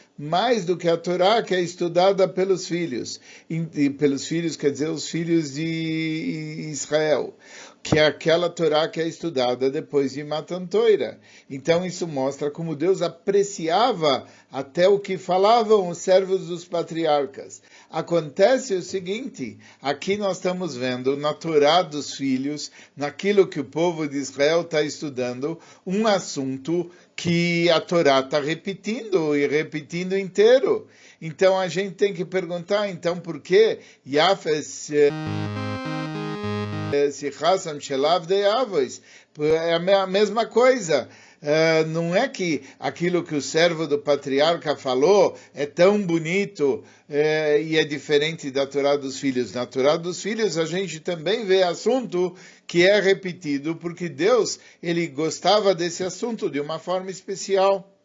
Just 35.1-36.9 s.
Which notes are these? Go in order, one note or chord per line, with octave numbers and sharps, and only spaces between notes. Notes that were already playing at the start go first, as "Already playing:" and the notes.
Already playing: D#3
G#2
C4
D#3
G#3
G#2
D#3